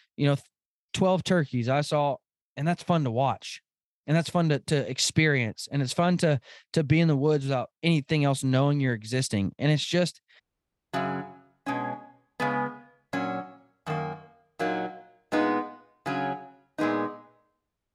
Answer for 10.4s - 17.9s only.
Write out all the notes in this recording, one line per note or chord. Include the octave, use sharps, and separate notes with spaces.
F#2 C#3 F#3
B2 G#3 C#4
C#3 G#3 B3
A#2 F#3 C#4
F#2 D#3 A#3
A#2 F#3 A#3 D#4
A#2 G#3 B3 D#4
C#3 F#3 C#4
A#2 G#3 B3 D#4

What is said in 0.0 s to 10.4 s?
you know, 12 turkeys. I saw, and that's fun to watch. And that's fun to, to experience. And it's fun to to be in the woods without anything else knowing you're existing. And it's just,